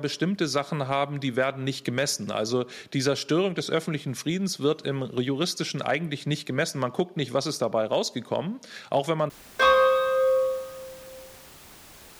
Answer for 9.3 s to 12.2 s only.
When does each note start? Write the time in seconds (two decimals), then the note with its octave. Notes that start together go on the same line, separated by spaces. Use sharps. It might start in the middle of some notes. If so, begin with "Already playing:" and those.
9.59 C5 C#6 D#6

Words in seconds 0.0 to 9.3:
bestimmte Sachen haben, die werden nicht gemessen. Also dieser Störung des öffentlichen Friedens wird im juristischen eigentlich nicht gemessen. Man guckt nicht, was ist dabei rausgekommen, auch wenn man